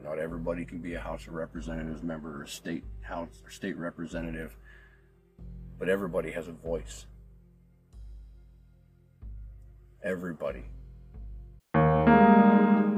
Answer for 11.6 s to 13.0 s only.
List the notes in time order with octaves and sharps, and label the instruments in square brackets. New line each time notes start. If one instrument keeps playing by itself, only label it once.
[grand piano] D#2
[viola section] G3 G#3 D#4 [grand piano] A#3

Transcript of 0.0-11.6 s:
Not everybody can be a House of Representatives member or a state house or state representative. But everybody has a voice. Everybody